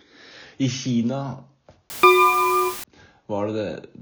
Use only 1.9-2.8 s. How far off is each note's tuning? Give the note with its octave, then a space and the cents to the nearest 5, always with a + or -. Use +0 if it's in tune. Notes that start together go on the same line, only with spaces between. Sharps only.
F#4 -20 B5 +30 D6 +35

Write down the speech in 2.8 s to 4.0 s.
var det